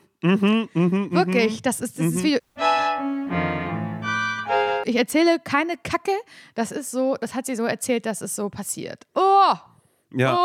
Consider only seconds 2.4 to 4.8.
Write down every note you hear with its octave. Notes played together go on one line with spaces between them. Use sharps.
D4 B4 E5 G#5 A5
C#4
F2 D3 D#3 F3
A2 E3
B5 D6 F#6 G6
G#4 A#4 C5 F5 G#5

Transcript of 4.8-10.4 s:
Ich erzähle keine Kacke. Das ist so, das hat sie so erzählt, dass es so passiert. Oh! Ja, Oh.